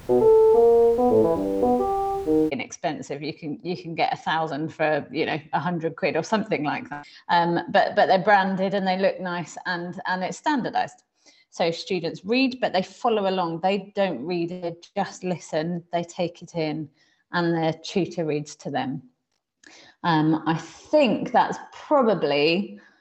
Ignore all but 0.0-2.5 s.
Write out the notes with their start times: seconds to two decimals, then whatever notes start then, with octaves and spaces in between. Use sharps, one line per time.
0.09 B2
0.21 A4
0.54 A#3
0.98 B3
1.10 A2
1.23 E3
1.36 G2
1.62 B3
1.79 G4
2.26 D#3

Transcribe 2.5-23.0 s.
inexpensive. You can you can get a thousand for you know a hundred quid or something like that. Um, but but they're branded and they look nice and and it's standardized. So students read, but they follow along. They don't read it, just listen. They take it in, and their tutor reads to them. Um, I think that's probably